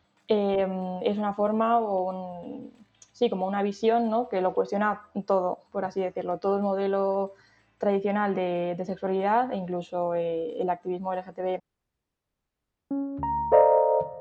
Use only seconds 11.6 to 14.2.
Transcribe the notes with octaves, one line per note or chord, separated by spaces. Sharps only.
C#4
D2 A#5
A4 C5 D5 D#5 F5 A#5